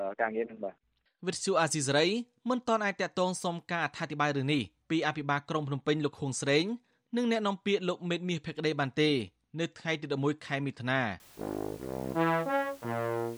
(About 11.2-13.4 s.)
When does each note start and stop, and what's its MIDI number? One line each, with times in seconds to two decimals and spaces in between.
11.37 11.78 32
11.78 12.11 36
12.14 12.40 52
12.46 12.71 61
12.83 13.33 46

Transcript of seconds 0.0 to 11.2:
ការងារហ្នឹងបាទវិទ្យុអាស៊ីសេរីមិនតន់អាចតតងសុំការអធិប្បាយរឿងនេះពីអភិបាលក្រុងភ្នំពេញលោកខួងស្រេងនិងអ្នកនាំពាក្យលោកមេតមាសភក្តីបានទេ នៅថ្ងៃទី11ខែមិថុនា